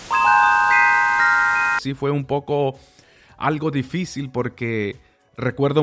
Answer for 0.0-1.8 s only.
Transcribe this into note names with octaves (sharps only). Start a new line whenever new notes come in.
A#5 C6 D#6 G#6 E7
G#5 A#5 F#6 G6
D#6
A#5 G6 B6 C7 D#7
F6 A#6
D#7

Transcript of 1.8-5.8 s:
sí fue un poco algo difícil porque recuerdo